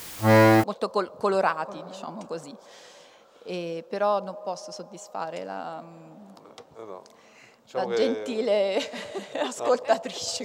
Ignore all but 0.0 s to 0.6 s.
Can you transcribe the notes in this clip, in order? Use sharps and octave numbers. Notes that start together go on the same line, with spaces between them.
A2